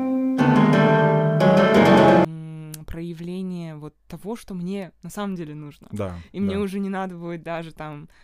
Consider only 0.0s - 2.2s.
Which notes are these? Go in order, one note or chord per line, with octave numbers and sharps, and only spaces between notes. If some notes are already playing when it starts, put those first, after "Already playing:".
Already playing: C4
D#2 D3 A3 B3
G#3 A#3
G3 A3
F#3 G#3
G3 A3
F#2 C#3 E3 G#3 A#3
G3 A3
F#3 G#3
F3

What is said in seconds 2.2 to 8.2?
проявление вот того, что мне на самом деле нужно. Да. И да. мне уже не надо будет даже там